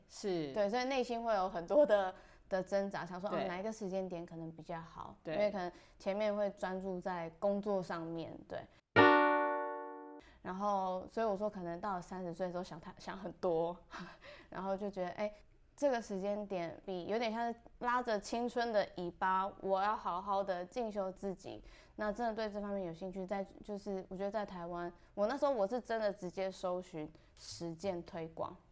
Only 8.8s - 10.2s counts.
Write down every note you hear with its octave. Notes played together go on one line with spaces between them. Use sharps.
D4 F#4 A#4